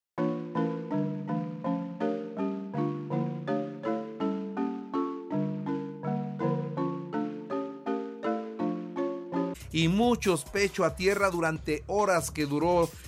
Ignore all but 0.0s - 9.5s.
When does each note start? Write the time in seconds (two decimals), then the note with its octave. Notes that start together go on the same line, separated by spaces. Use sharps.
0.18 E3 A#3 D4 F4 C#5
0.55 E3 A3 C#4 E4 A#4
0.91 D3 G3 D4
1.27 E3 A3 D4
1.64 F3 A3 C#4
2.00 A3 D4 G4 A#4 C#5
2.37 G3 C#4 G4
2.74 D3 A3 D4 F4
3.11 D3 F3 A#3 E4
3.48 A3 D4 G4 C#5
3.83 A3 E4 A4 C#5
4.20 G3 C#4 E4 A4
4.57 A#3 C#4 G4
4.94 C#4 F4 A4
5.31 D3 G3 D4
5.66 C#4 E4 A#4
6.03 D3 G3 A#3
6.39 D3 F3 A#3 E4 A#4
6.77 F3 C#4 F4
7.13 A3 D4 A4
7.50 C#4 G4 C#5
7.86 A3 C#4 G4 A#4
8.23 A3 E4 A4 D5
8.59 F3 A3 D4 F4
8.96 C#4 F4 C#5
9.32 F3 C#4 E4 G4 C#5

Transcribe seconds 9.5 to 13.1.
y muchos pecho a tierra durante horas que duró